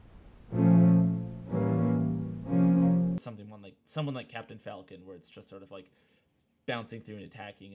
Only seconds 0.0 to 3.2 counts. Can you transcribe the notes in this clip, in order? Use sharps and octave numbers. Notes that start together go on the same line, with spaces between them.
A#2 F3 A3 C#4
A2 E3 G3 A#3 C#4
C3 F3 A#3 C#4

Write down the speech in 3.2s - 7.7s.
to something one like someone like Captain Falcon, where it's just sort of like bouncing through and attacking